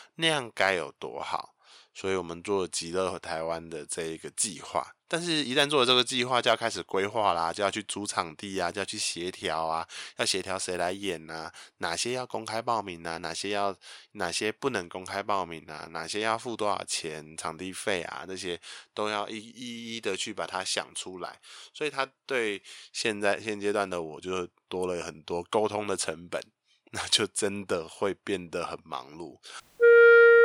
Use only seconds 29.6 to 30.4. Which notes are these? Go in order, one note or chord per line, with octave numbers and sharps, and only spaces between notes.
A#4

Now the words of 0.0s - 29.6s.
那样该有多好。所以我们做了极乐和台湾的这一个计划，但是一旦做了这个计划，就要开始规划啦，就要去租场地啊，就要去协调啊，要协调谁来演啊，哪些要公开报名啊，哪些要哪些不能公开报名啊，哪些要付多少钱场地费啊，那些都要一一一的去把它想出来。所以他对现在现阶段的我就多了很多沟通的成本。那就真的会变得很忙碌，